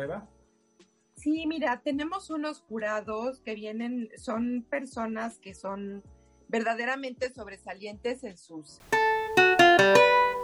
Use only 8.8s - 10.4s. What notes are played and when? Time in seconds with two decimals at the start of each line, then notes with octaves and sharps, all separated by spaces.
8.92 A4
9.37 F#4
9.59 F4
9.79 G3
9.95 B4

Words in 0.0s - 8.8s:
Eva? Sí, mira, tenemos unos jurados que vienen, son personas que son verdaderamente sobresalientes en sus,